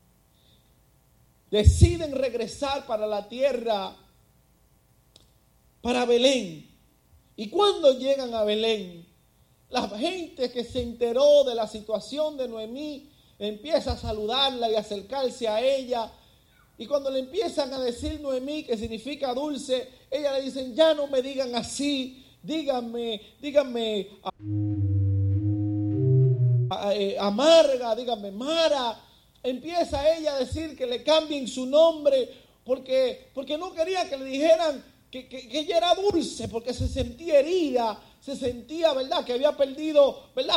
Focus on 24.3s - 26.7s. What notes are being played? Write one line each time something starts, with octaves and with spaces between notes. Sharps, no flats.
G#2
G2
G#2
C3
B2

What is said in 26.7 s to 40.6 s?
eh, amarga, díganme Mara. Empieza ella a decir que le cambien su nombre porque, porque no quería que le dijeran que, ella era dulce porque se sentía herida, se sentía, ¿verdad? Que había perdido, ¿verdad?